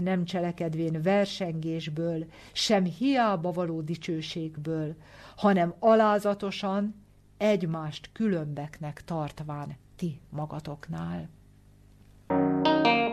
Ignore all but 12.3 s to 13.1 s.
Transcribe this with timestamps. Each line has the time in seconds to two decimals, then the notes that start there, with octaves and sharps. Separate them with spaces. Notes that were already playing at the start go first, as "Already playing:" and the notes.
Already playing: F#2 D#3 F#3 D#4
12.65 D#4
12.85 A#3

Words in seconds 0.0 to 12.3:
nem cselekedvén versengésből, sem hiába való dicsőségből, hanem alázatosan egymást különbeknek tartván ti magatoknál.